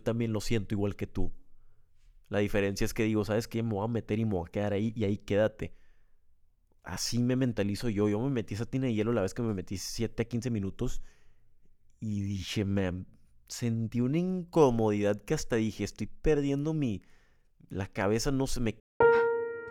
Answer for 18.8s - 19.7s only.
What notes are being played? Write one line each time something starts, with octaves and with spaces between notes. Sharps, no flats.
A#4